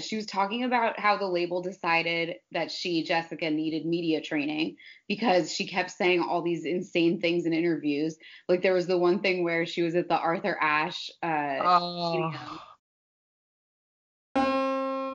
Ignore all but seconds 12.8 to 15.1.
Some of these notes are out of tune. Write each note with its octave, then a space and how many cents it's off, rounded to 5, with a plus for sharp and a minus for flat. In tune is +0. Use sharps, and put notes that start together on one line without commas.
C4 +35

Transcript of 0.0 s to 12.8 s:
She was talking about how the label decided that she, Jessica, needed media training because she kept saying all these insane things in interviews. Like there was the one thing where she was at the Arthur Ashe uh Oh.